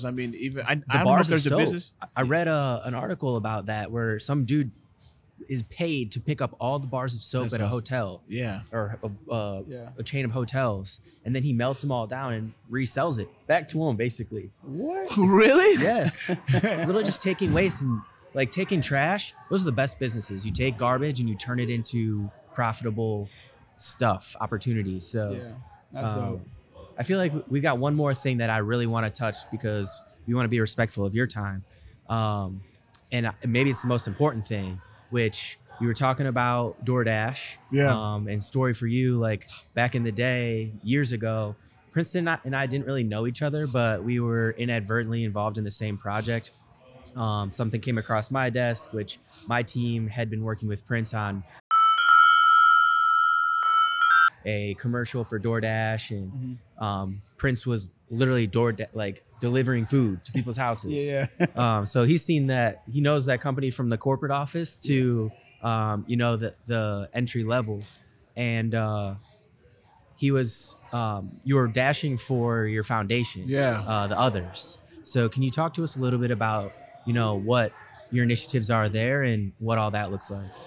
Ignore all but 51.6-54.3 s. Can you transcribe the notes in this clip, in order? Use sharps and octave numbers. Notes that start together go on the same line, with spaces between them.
E6
F6
E6
E6
F6
G6